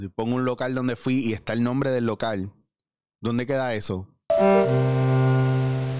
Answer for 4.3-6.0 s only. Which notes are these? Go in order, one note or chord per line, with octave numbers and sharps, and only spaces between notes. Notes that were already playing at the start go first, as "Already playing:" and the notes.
Already playing: D5 E5
G3
A#4
C3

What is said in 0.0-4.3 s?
Yo pongo un local donde fui y está el nombre del local. ¿Dónde queda eso?